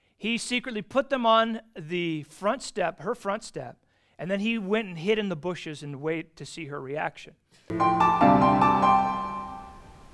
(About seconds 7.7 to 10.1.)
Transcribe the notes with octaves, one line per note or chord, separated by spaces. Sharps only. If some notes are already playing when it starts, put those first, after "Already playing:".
Already playing: A2 F3 A3
G5 C6
A5 D6
D2 C3 G3 F5 A5
G5 C6
A5 D6
G5 C6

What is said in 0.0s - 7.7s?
he secretly put them on the front step, her front step, and then he went and hid in the bushes and waited to see her reaction.